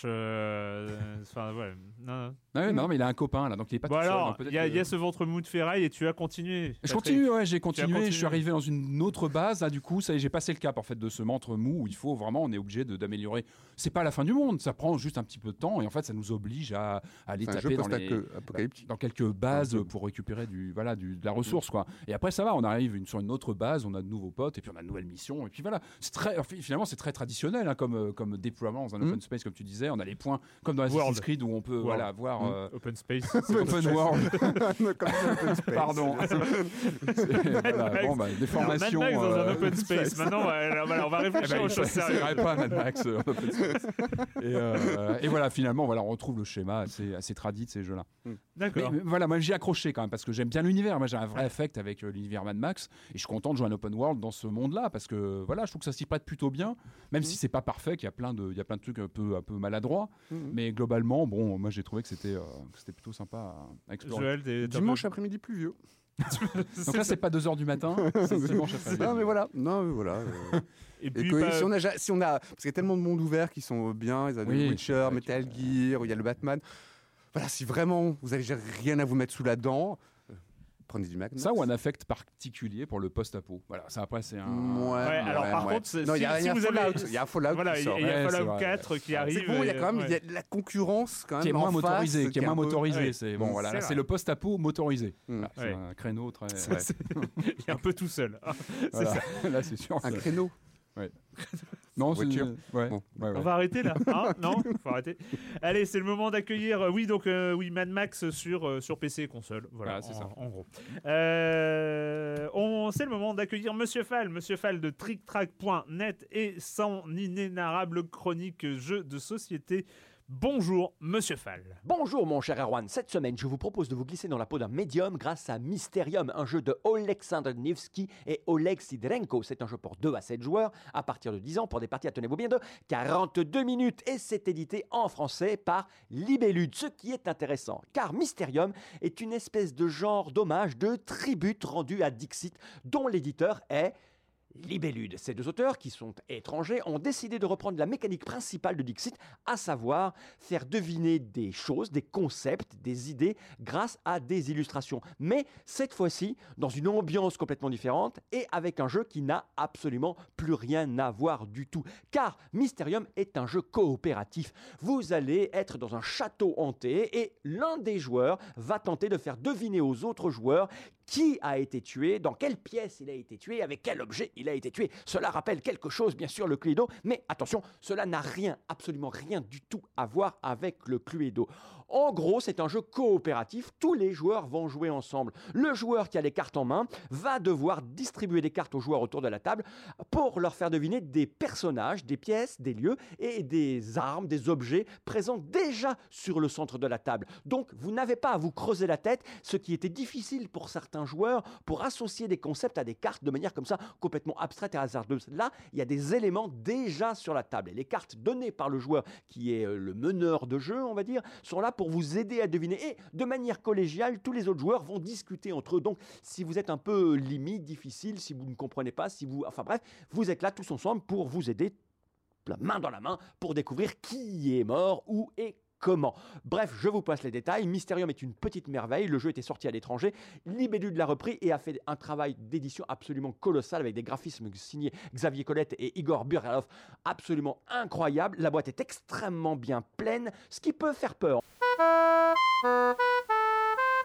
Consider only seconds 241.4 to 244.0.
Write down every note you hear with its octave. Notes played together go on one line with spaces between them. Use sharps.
B4
E4
C6
B3
B4
A4
C5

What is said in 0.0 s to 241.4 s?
euh, Enfin, ouais. Non, non. Ah ouais, non, mais il a un copain là, donc il est pas Bon tout seul, alors, il y, a- que- il y a ce ventre mou de ferraille et tu as continué. Je continue, ouais, j'ai continué, continué. je suis arrivé dans une autre base, là du coup, ça y est, j'ai passé le cap en fait de ce ventre mou où il faut vraiment, on est obligé de- d'améliorer. C'est pas la fin du monde, ça prend juste un petit peu de temps et en fait ça nous oblige à, à aller taper dans les, post-apocalyptique. dans quelques bases pour récupérer du, voilà, du, de la ressource quoi. Et après ça va, on arrive une, sur une autre base, on a de nouveaux potes et puis on a de nouvelles missions et puis voilà, c'est très, finalement, c'est très traditionnel hein, comme, euh, comme déploiement dans un Mm. open space, comme tu disais. On a les points, comme dans. Assassin's Creed, où on peut World. voilà, voir. Euh, Open space. Open World. Comme ça, open space. Pardon. C'est- voilà, bon, bah, des formations. Mad Max dans un euh, open space. Maintenant, on va eh réfléchir ben, aux choses sérieuses. pas Mad Max euh, en open space. et, euh, et voilà, finalement, voilà, on retrouve le schéma assez, assez tradit de ces jeux-là. Mais, D'accord. mais voilà, moi j'ai accroché quand même parce que j'aime bien l'univers. Moi j'ai un vrai affect avec euh, l'univers Mad Max et je suis content de jouer un open world dans ce monde-là parce que voilà, je trouve que ça s'y prête plutôt bien, même si c'est pas parfait, qu'il y a plein de, il y a plein de trucs un peu, un peu maladroits. Mhm. Mais globalement, bon, moi j'ai trouvé que c'était, euh, c'était plutôt sympa à, explorer. Joël, Dimanche après-midi pluvieux. Donc là, c'est pas 2h du matin, c'est dimanche après-midi. Non mais voilà, non mais voilà. euh, Et Et puis, que- pas- si on a, si on a, parce qu'il y a tellement de mondes ouverts qui sont bien, il y a Oui, The Witcher, Metal euh, Gear, il y a le Batman. Voilà, si vraiment vous avez rien à vous mettre sous la dent, euh, prenez du Mac. Ça ou un affect particulier pour le post-apo. Voilà, ça après c'est un. Ouais, Ouais, alors par ouais. contre, non, il y a, si- y a si vous Fallout, avez- il y a Fallout Voilà, qui il y a, sort. il y a Ouais, Fallout vrai. 4 qui arrive. C'est bon, il y a et- quand même ouais. il y a de la concurrence quand même. qui est moins en face, motorisé, qui est moins peu- motorisé. Ouais. C'est bon, voilà, C'est le post-apo motorisé. Mm. C'est Ouais. un créneau très. Ouais. Il est un peu tout seul. C'est ça. Là, c'est sûr. Un c'est- Non, c'est Voiture. Ouais. Bon. ouais, ouais. On va arrêter là hein Non Faut arrêter. Allez, c'est le moment d'accueillir. euh, Oui, donc euh, oui, Mad Max sur euh, sur PC et console. Voilà, Voilà, c'est en, ça. en gros. Euh, on, c'est le moment d'accueillir Monsieur Fall, Monsieur Fall de TrickTrack.net et son inénarrable chronique jeux de société. Bonjour, Monsieur Fall. Bonjour mon cher Erwan, cette semaine je vous propose de vous glisser dans la peau d'un médium grâce à Mysterium, un jeu de Oleksandr Nevsky et Oleg Sidrenko. C'est un jeu pour 2 à 7 joueurs à partir de 10 ans pour des parties, tenez-vous bien, de 42 minutes et c'est édité en français par Libellude, ce qui est intéressant car Mysterium est une espèce de genre d'hommage de tribute rendu à Dixit dont l'éditeur est Libellude. Ces deux auteurs, qui sont étrangers, ont décidé de reprendre la mécanique principale de Dixit, à savoir faire deviner des choses, des concepts, des idées grâce à des illustrations. Mais cette fois-ci, dans une ambiance complètement différente et avec un jeu qui n'a absolument plus rien à voir du tout. Car Mysterium est un jeu coopératif. Vous allez être dans un château hanté et l'un des joueurs va tenter de faire deviner aux autres joueurs qui a été tué, dans quelle pièce il a été tué, avec quel objet il a été tué. Cela rappelle quelque chose, bien sûr, le Cluedo, mais attention, cela n'a rien, absolument rien du tout à voir avec le Cluedo. En gros, c'est un jeu coopératif, tous les joueurs vont jouer ensemble. Le joueur qui a les cartes en main va devoir distribuer des cartes aux joueurs autour de la table pour leur faire deviner des personnages, des pièces, des lieux et des armes, des objets présents déjà sur le centre de la table. Donc, vous n'avez pas à vous creuser la tête, ce qui était difficile pour certains joueurs pour associer des concepts à des cartes de manière comme ça complètement abstraite et hasardeuse. Là, il y a des éléments déjà sur la table et les cartes données par le joueur qui est euh, le meneur de jeu, on va dire, sont là pour vous aider à deviner et de manière collégiale, tous les autres joueurs vont discuter entre eux. Donc, si vous êtes un peu limite, difficile, si vous ne comprenez pas, si vous enfin bref, vous êtes là tous ensemble pour vous aider la main dans la main pour découvrir qui est mort, où et comment. Bref, je vous passe les détails. Mysterium est une petite merveille. Le jeu était sorti à l'étranger. Libellud l'a repris et a fait un travail d'édition absolument colossal avec des graphismes signés Xavier Colette et Igor Buralov absolument incroyable. La boîte est extrêmement bien pleine, ce qui peut faire peur.